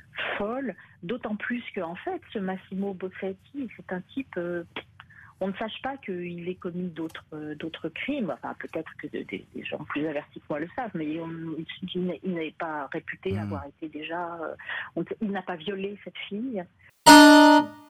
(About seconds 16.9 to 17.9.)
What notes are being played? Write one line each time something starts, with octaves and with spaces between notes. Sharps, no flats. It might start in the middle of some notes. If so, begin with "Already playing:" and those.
D4 D#5 A#5